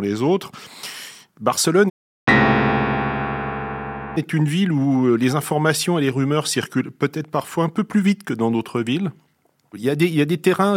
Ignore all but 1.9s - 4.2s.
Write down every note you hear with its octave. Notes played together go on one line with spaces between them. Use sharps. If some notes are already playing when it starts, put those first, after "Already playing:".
C#2 A2 C3 A3 A#6 B6